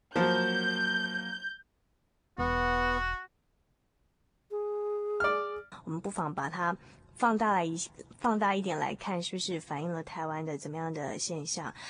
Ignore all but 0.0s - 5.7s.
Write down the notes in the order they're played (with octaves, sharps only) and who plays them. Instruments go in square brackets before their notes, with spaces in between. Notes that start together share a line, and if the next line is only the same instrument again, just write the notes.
[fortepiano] F3 [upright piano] F#3 A#3 [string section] G6
[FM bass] E1 [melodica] B3 [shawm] F#4
[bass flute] G#4
[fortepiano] D5 F6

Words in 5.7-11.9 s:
我们不妨把它放大来一放大一点来看，是不是反映了台湾的怎么样的现象？